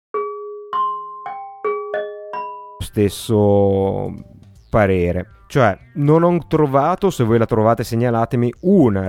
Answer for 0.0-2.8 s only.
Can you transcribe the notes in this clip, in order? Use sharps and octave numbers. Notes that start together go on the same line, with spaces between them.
G#4
C6
G5
G#4
D#5
B5